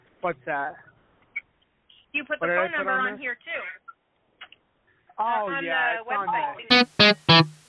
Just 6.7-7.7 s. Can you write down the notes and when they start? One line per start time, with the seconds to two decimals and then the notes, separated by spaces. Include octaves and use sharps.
6.71 B3
7.00 G#3
7.29 E3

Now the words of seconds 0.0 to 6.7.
What's that? You put what the phone number on, on here too. Oh uh, on yeah, the website.